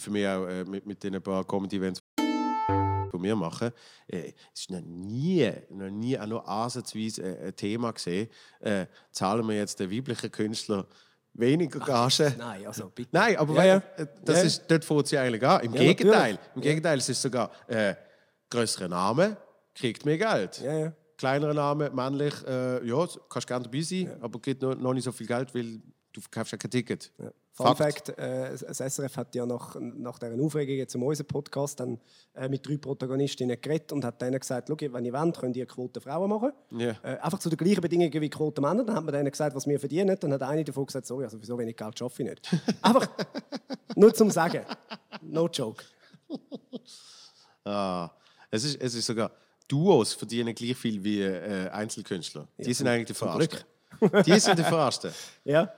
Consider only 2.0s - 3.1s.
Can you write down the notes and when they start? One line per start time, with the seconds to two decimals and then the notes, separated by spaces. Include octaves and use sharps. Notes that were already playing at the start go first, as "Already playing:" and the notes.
2.18 B3 D4 D#4 A4
2.69 G2 G4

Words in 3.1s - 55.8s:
die wir machen, äh, es ist noch nie, noch nie auch nur ansatzweise äh, ein Thema gesehen, äh, zahlen wir jetzt den weiblichen Künstler weniger Gage? Nein, also bitte. Nein, aber Ja, das Ja. ist, dort fängt sie eigentlich an. Im Gegenteil, natürlich. im Gegenteil, es ist sogar äh, größere Name kriegt mehr Geld. Ja, ja. Kleinerer Name, männlich, äh, ja, kannst gerne dabei sein, aber kriegt noch, noch nicht so viel Geld, weil du verkaufst ja kein Ticket. Fun Fact, äh, das SRF hat ja nach, nach dieser Aufregung jetzt um unseren Podcast dann äh, mit drei Protagonistinnen geredet und hat denen gesagt, «Schau, wenn ihr wollt, könnt ihr Quote Frauen machen. Ja. Äh, einfach zu den gleichen Bedingungen wie Quote Männer. Dann hat man denen gesagt, was wir verdienen. Dann hat eine davon gesagt, sorry, also für so wenig Geld schaffe ich nicht. einfach nur zum Sagen. No joke. Ah, es ist, es ist sogar, Duos verdienen gleich viel wie äh, Einzelkünstler. Die sind eigentlich die Verarschten. Die sind die Verarschten. Ja,